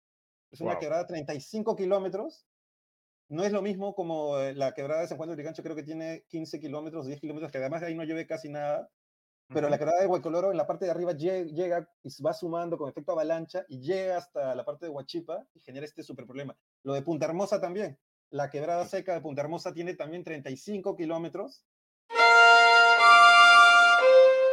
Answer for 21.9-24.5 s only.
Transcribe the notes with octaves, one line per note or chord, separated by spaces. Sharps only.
A#4 F5
F5 D6
C5